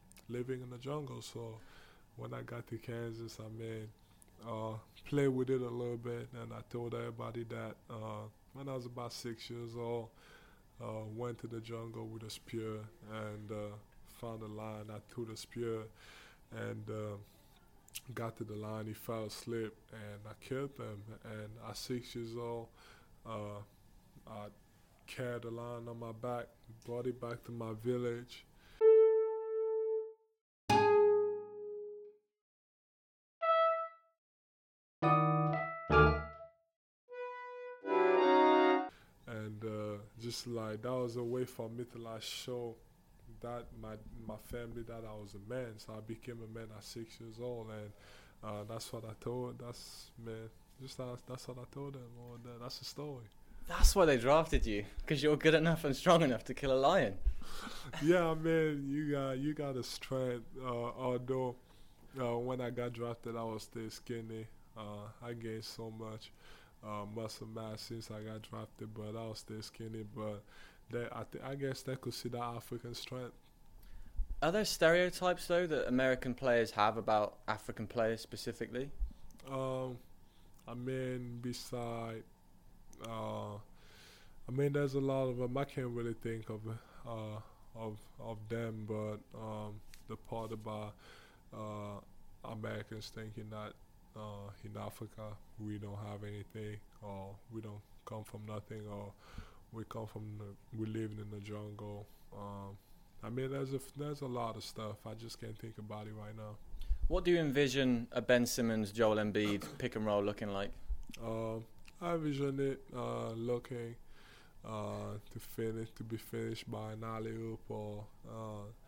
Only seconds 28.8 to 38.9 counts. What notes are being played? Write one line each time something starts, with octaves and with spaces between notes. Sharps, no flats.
A4
G#4
E5
D#3 E4 D5 F#5 D#6
E5
D2 D#3 A4 G#5 D6 F6
E5
B4
F#3 D4 E4 G4 B4
C#4 D#4 F#4 F5 A#5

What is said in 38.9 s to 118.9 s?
and uh, just like that was a way for me to like show that my my family that I was a man. So I became a man at six years old, and uh, that's what I told. That's man. Just that, that's what I told them. Or that, that's the story. That's why they drafted you, because you're good enough and strong enough to kill a lion. yeah, man, you got you got a strength. Uh, although uh, when I got drafted, I was still skinny. Uh, I gained so much uh, muscle mass since I got drafted, but I was still skinny. But they, I, th- I guess they could see the African strength. Are there stereotypes though that American players have about African players specifically? Um, I mean, beside, uh, I mean, there's a lot of them. I can't really think of uh, of of them, but um, the part about uh, Americans thinking that uh, in Africa we don't have anything, or we don't come from nothing, or we come from the, we living in the jungle. Um, I mean, there's a there's a lot of stuff. I just can't think about it right now. What do you envision a Ben Simmons, Joel Embiid pick and roll looking like? Uh, I envision it uh, looking uh, to finish to be finished by an alley oop, or uh,